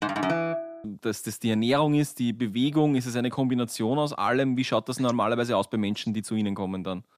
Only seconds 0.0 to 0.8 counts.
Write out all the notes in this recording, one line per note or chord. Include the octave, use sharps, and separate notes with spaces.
G#2
G2
G#2
F#2
E3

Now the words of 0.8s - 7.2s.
dass das die Ernährung ist, die Bewegung? Ist es eine Kombination aus allem? Wie schaut das normalerweise aus bei Menschen, die zu Ihnen kommen dann?